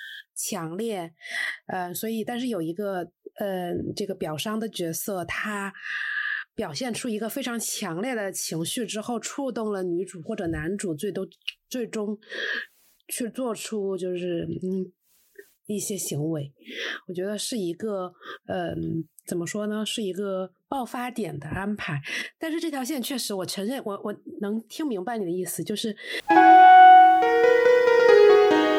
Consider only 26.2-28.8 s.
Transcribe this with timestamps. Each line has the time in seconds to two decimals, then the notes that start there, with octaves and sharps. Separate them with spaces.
26.29 E4 G#5
26.36 F#4 F#5
27.22 A#4
27.43 B4
27.65 B4
27.87 A#4
27.99 A#4
28.09 G#4
28.29 F#4
28.51 D#4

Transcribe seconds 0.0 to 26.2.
强烈，呃，所以但是有一个呃这个表商的角色，他表现出一个非常强烈的情绪之后，触动了女主或者男主，最终最终去做出就是嗯。一些行为，我觉得是一个，嗯，怎么说呢？是一个爆发点的安排。但是这条线确实，我承认，我我能听明白你的意思，就是